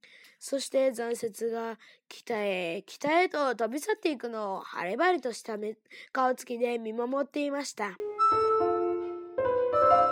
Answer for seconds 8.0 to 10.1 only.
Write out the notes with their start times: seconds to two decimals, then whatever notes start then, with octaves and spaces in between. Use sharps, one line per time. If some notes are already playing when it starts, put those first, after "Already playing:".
Already playing: G#4
8.18 E6
8.32 A4
8.60 F4
9.38 C5
9.45 B4
9.73 D5 E6
9.82 C5
9.90 F5